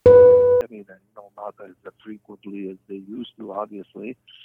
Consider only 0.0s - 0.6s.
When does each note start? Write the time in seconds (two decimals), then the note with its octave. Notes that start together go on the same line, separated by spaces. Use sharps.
0.06 B4